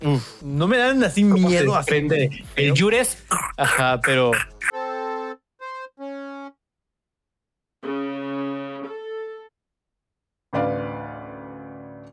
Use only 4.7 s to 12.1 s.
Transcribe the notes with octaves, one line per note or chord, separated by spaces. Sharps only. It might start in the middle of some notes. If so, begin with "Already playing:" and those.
C4 A4
C5
C#4
C#3
A4
A1 D2 B4 D5 F5